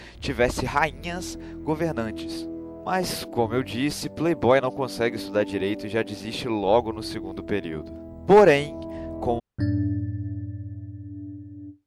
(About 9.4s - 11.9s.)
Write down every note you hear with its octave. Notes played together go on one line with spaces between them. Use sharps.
F#2 A2 D4